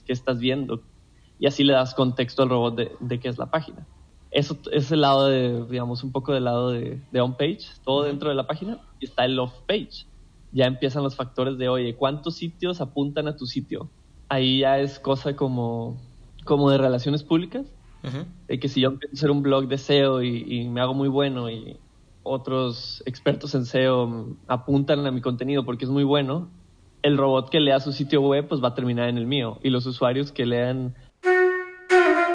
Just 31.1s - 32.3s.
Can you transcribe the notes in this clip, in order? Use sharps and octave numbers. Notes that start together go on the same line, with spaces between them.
F#4
F#4
F4
D#4
F4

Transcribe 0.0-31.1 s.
¿Qué estás viendo? Y así le das contexto al robot de, de qué es la página. Eso es el lado de, digamos, un poco del lado de, de on-page, todo dentro de la página, y está el off-page. Ya empiezan los factores de, oye, ¿cuántos sitios apuntan a tu sitio? ahí ya es cosa como, como de relaciones públicas. De que si yo empiezo a hacer un blog de SEO y, me hago muy bueno y otros expertos en SEO apuntan a mi contenido porque es muy bueno, el robot que lea su sitio web pues va a terminar en el mío y los usuarios que lean